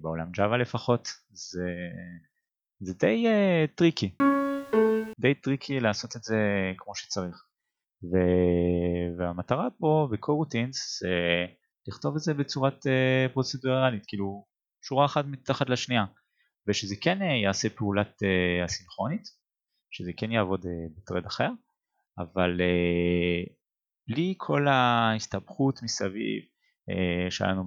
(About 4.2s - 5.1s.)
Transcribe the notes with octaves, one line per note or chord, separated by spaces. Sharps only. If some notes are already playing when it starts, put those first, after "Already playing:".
Already playing: C#4
A3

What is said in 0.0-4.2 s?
בעולם Java לפחות, זה, זה די uh, tricky,